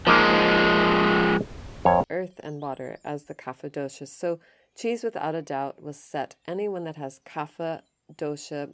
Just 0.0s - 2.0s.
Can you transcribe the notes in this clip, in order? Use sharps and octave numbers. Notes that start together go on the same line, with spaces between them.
F3 G#3 A#3 D#4
F2 C#5